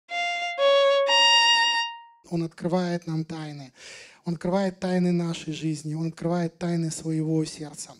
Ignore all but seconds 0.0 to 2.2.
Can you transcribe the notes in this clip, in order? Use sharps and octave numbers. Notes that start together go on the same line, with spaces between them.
F5
C#5
A#5